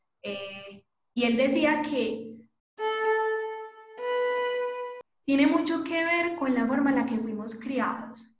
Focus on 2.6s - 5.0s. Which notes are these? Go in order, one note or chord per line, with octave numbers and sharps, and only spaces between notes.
A4
B4